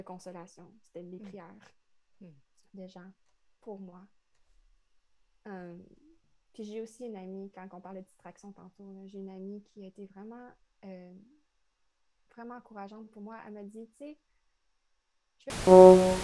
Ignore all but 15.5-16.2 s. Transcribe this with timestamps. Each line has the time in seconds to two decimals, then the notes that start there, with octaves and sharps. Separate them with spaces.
15.67 F#3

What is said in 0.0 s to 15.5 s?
consolation. C'était les prières des gens pour moi. Hum, puis j'ai aussi une amie, quand on parlait de distraction tantôt, j'ai une amie qui a été vraiment, euh, vraiment encourageante pour moi. Elle m'a dit, tu sais, je